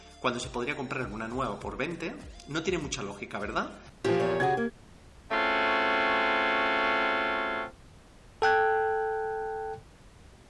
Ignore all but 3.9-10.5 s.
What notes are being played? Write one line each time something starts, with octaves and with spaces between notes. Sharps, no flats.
A#2 F3 G4
E2 C#5
C#3 F#4 G#4 G#6
A#3
A3 C4 C#4 F4 F#4 G#4
A4 G5 F#6 G#6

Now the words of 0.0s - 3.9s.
cuando se podría comprar una nueva por 20, no tiene mucha lógica, ¿verdad?